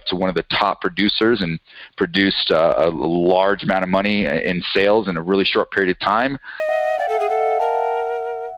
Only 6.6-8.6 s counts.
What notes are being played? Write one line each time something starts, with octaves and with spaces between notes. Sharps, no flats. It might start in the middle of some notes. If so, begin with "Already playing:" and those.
Already playing: D#5
E5 F#5
D5 F5 G5
A4
E5 F#5
G#4
A4 E5 F#5
D#5 F5
F5 G5
A#4 G5 A5
E5 F#5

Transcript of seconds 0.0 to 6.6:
to one of the top producers and produced uh, a large amount of money in sales in a really short period of time.